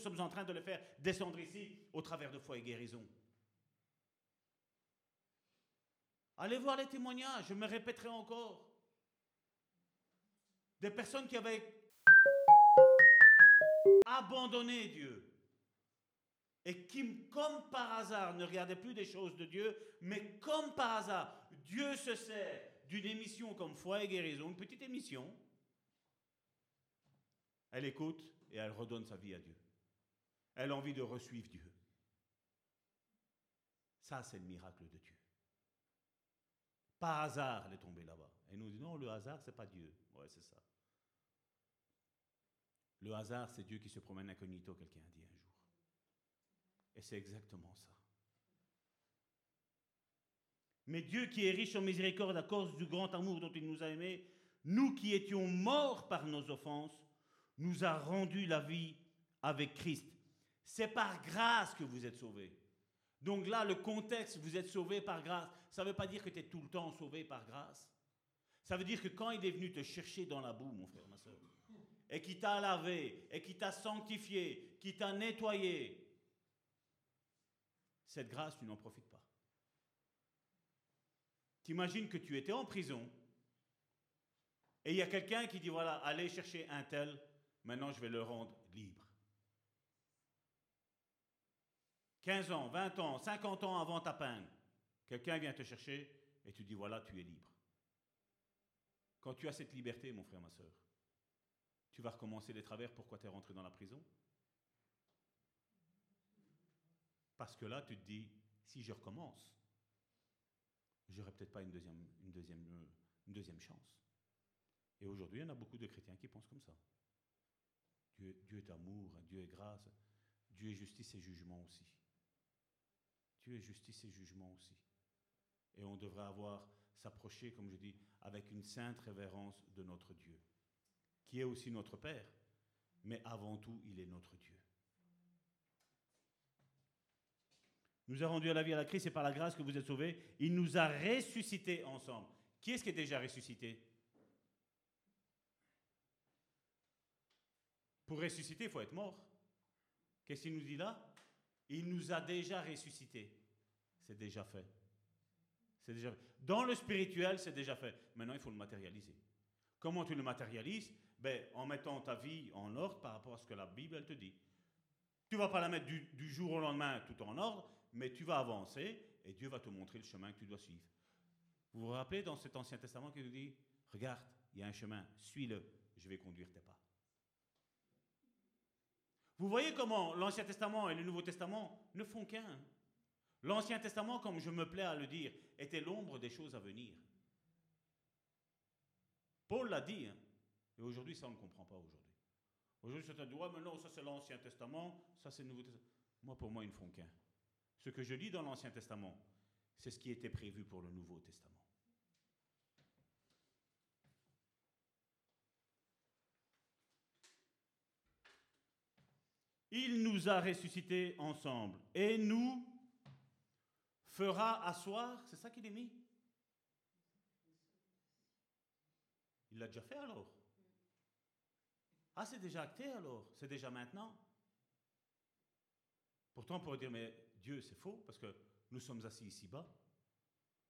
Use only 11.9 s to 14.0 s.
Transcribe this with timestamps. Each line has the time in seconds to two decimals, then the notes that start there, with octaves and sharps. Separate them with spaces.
12.07 G6
12.26 C#5
12.48 G#5
12.77 C5
12.99 A#6
13.21 A6
13.39 G#6
13.61 D#5
13.86 G4